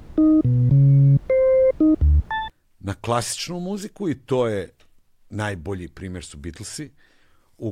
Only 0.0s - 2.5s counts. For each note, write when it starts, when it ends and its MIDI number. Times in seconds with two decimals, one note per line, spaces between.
0.18 0.40 63
0.45 0.69 47
0.71 1.17 49
1.30 1.70 72
1.80 1.94 63
2.01 2.19 38
2.31 2.48 81